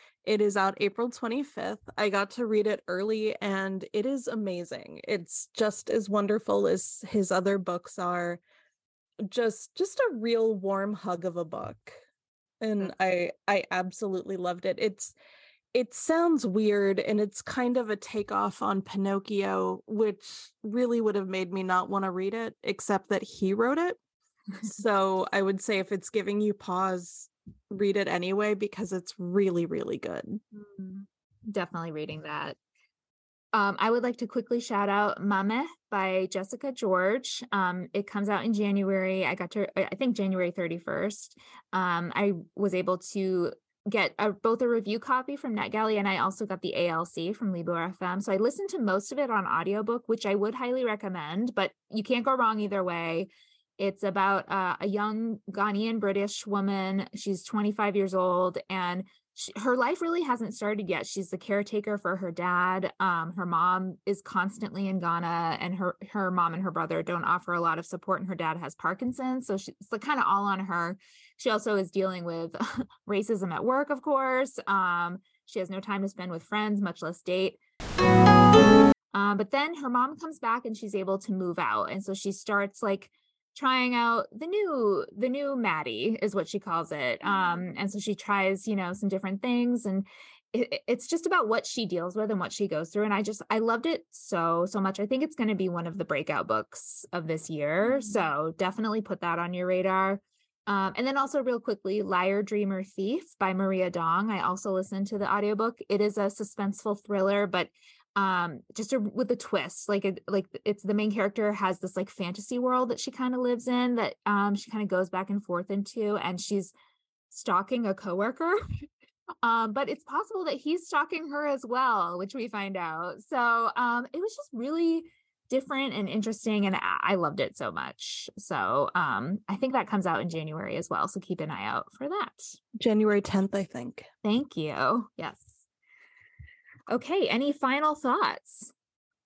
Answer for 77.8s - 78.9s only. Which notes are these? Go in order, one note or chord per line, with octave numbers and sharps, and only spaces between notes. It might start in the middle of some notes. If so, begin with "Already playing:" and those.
A2 F#3 B3 F#4
G#4
B2 G#3 C#4 A4